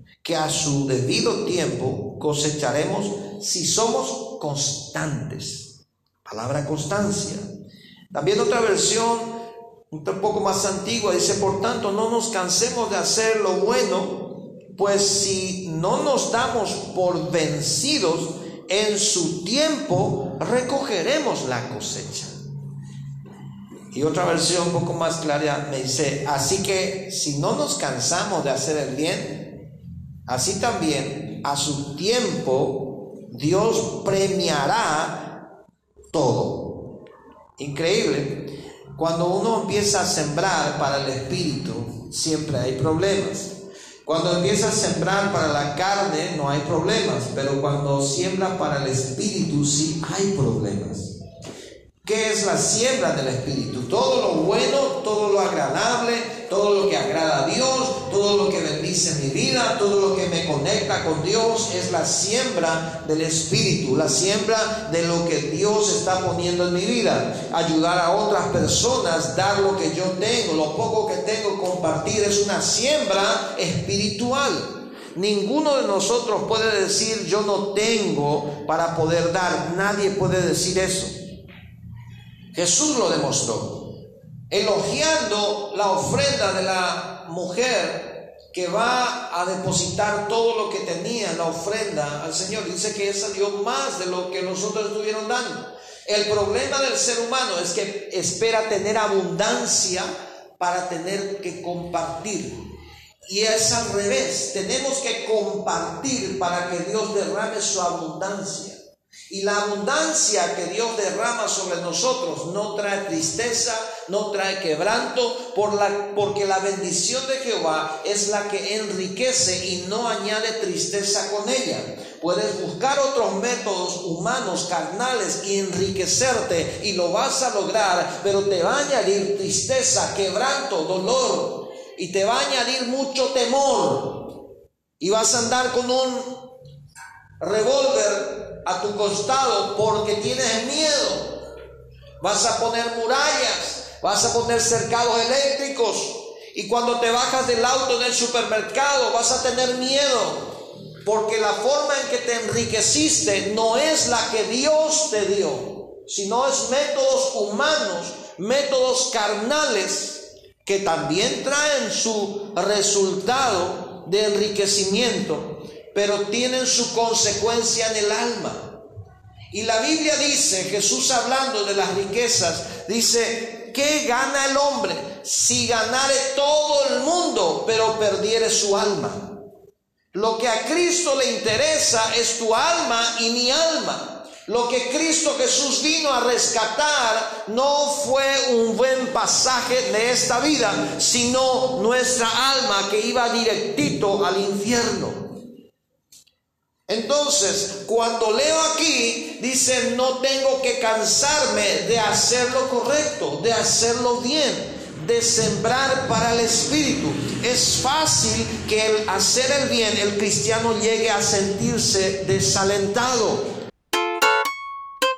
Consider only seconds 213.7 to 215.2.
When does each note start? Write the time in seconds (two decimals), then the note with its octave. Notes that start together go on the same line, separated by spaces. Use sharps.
213.93 F4 A4
214.22 A4 B4 C#5 F5
214.45 C#6
215.02 C5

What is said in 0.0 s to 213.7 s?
que a su debido tiempo cosecharemos si somos constantes. Palabra constancia. También otra versión, un poco más antigua, dice, por tanto, no nos cansemos de hacer lo bueno, pues si no nos damos por vencidos, en su tiempo recogeremos la cosecha. Y otra versión un poco más clara me dice, así que si no nos cansamos de hacer el bien, Así también, a su tiempo, Dios premiará todo. Increíble. Cuando uno empieza a sembrar para el espíritu, siempre hay problemas. Cuando empieza a sembrar para la carne, no hay problemas. Pero cuando siembra para el espíritu, sí hay problemas. ¿Qué es la siembra del Espíritu? Todo lo bueno, todo lo agradable, todo lo que agrada a Dios, todo lo que bendice mi vida, todo lo que me conecta con Dios es la siembra del Espíritu, la siembra de lo que Dios está poniendo en mi vida. Ayudar a otras personas, dar lo que yo tengo, lo poco que tengo, compartir, es una siembra espiritual. Ninguno de nosotros puede decir yo no tengo para poder dar, nadie puede decir eso. Jesús lo demostró, elogiando la ofrenda de la mujer que va a depositar todo lo que tenía en la ofrenda al Señor. Dice que esa dio más de lo que nosotros estuvieron dando. El problema del ser humano es que espera tener abundancia para tener que compartir. Y es al revés, tenemos que compartir para que Dios derrame su abundancia. Y la abundancia que Dios derrama sobre nosotros no trae tristeza, no trae quebranto, porque la bendición de Jehová es la que enriquece y no añade tristeza con ella. Puedes buscar otros métodos humanos, carnales y enriquecerte y lo vas a lograr, pero te va a añadir tristeza, quebranto, dolor, y te va a añadir mucho temor y vas a andar con un revólver a tu costado porque tienes miedo. Vas a poner murallas, vas a poner cercados eléctricos. Y cuando te bajas del auto en el supermercado vas a tener miedo. Porque la forma en que te enriqueciste no es la que Dios te dio, sino es métodos humanos, métodos carnales que también traen su resultado de enriquecimiento, pero tienen su consecuencia en el alma. Y la Biblia dice, Jesús hablando de las riquezas, dice, ¿qué gana el hombre si ganare todo el mundo, pero perdiere su alma? Lo que a Cristo le interesa es tu alma y mi alma. Lo que Cristo Jesús vino a rescatar no fue un buen pasaje de esta vida, sino nuestra alma que iba directito al infierno. Entonces, cuando leo aquí, dice, no tengo que cansarme de hacer lo correcto, de hacerlo bien de sembrar para el Espíritu. Es fácil que el hacer el bien el cristiano llegue a sentirse desalentado.